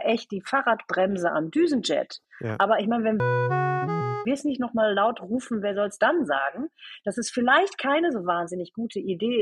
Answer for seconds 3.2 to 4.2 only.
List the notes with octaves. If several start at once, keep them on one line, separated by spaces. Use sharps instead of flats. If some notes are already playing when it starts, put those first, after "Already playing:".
Already playing: B2 B4
C#3 F#4
C#3
E3 G#4
B2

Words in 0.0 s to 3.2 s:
echt die Fahrradbremse am Düsenjet. Ja. Aber ich meine, wenn